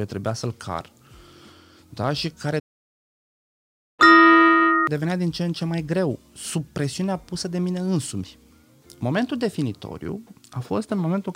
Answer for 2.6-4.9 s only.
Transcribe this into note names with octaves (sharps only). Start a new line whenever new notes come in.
E4 D#6 F6 A#6